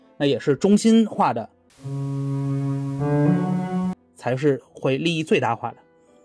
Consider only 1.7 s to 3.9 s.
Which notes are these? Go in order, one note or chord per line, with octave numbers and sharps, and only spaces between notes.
C#3
D3
F#3
F#3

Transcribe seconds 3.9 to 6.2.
才是会利益最大化的。